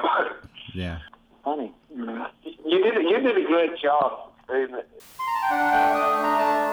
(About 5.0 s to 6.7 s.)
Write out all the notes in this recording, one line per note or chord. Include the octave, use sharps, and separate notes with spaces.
C6
A#5
A5
G5
D4 F#5
A3 G5
A3 D#6
D4
A#5
A3 A5